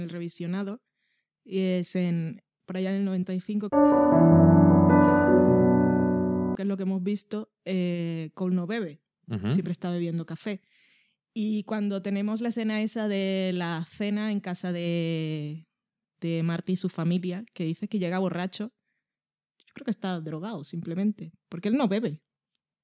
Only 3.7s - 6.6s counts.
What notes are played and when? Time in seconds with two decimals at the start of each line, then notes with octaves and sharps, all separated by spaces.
3.72 D4 C#5
3.92 B3
4.12 E3
4.31 F#2
4.50 D4
4.70 B3
4.89 D4 B4
5.08 B3
5.28 F#3
5.48 B2
5.67 D4
5.86 B3